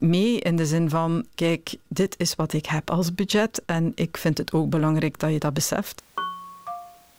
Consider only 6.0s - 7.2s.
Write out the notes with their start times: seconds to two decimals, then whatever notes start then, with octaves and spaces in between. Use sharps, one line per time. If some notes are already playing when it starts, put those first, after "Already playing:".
6.18 C#6 F#6
6.67 F5 D6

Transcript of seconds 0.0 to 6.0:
mee in de zin van, kijk, dit is wat ik heb als budget en ik vind het ook belangrijk dat je dat beseft.